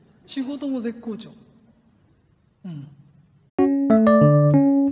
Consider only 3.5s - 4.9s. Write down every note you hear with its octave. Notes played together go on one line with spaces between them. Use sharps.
C#4 F#4
A3 E5
D5
D3
C#4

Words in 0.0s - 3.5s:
仕事も絶好調。うん。